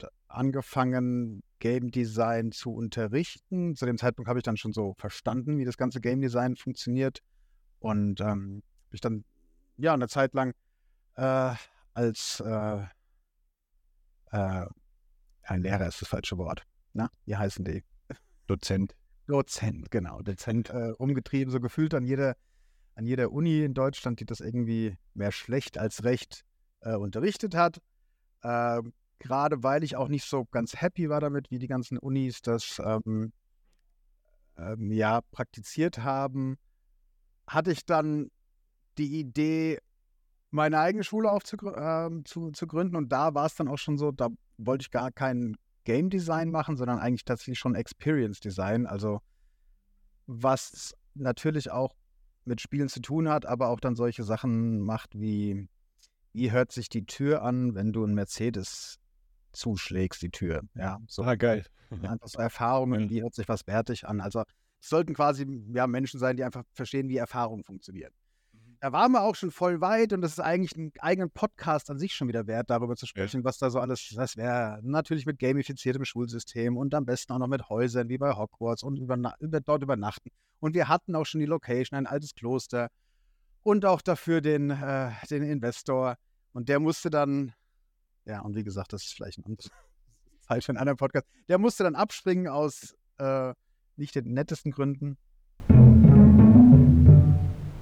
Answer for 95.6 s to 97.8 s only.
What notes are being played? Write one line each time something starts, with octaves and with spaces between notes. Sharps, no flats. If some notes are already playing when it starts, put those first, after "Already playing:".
E2 B2 A3
E2 C#3 E3
G#3
A3
G#2 A3
B3
E2 C#3
F#2 D3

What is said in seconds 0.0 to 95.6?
angefangen, Game Design zu unterrichten. Zu dem Zeitpunkt habe ich dann schon so verstanden, wie das ganze Game Design funktioniert. Und ähm, habe ich dann ja eine Zeit lang äh, als äh, äh, ein Lehrer ist das falsche Wort. Na, wie heißen die? Dozent. Dozent, genau. Dozent äh, umgetrieben, so gefühlt an jeder, an jeder Uni in Deutschland, die das irgendwie mehr schlecht als recht äh, unterrichtet hat. Äh, Gerade weil ich auch nicht so ganz happy war damit, wie die ganzen Unis das ähm, ähm, ja praktiziert haben, hatte ich dann die Idee, meine eigene Schule aufzugründen. zu, zu gründen. Und da war es dann auch schon so, da wollte ich gar kein Game Design machen, sondern eigentlich tatsächlich schon Experience Design. Also was natürlich auch mit Spielen zu tun hat, aber auch dann solche Sachen macht wie, wie hört sich die Tür an, wenn du ein Mercedes zuschlägst, die Tür. Ja, so. Ah, geil. Einfach so Erfahrungen, wie hört sich was wertig an. Also es sollten quasi ja, Menschen sein, die einfach verstehen, wie Erfahrungen funktionieren. Mhm. Da waren wir auch schon voll weit und das ist eigentlich einen eigenen Podcast an sich schon wieder wert, darüber zu sprechen, ja. was da so alles, das wäre natürlich mit gamifiziertem Schulsystem und am besten auch noch mit Häusern wie bei Hogwarts und über, über, dort übernachten. Und wir hatten auch schon die Location, ein altes Kloster und auch dafür den, äh, den Investor. Und der musste dann, ja, und wie gesagt, das ist vielleicht ein anderes Zeit für einen anderen Podcast, der musste dann abspringen aus äh, nicht den nettesten Gründen.